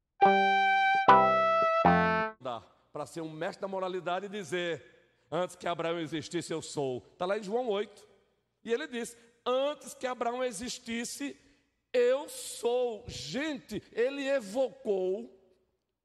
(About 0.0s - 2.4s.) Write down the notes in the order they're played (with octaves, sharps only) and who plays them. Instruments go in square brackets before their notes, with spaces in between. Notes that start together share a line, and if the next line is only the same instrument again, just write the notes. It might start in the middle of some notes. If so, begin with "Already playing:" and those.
[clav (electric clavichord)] G3 G4 [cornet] G5
[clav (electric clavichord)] C2 G4 B4 [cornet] E5
[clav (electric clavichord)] F2 [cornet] A3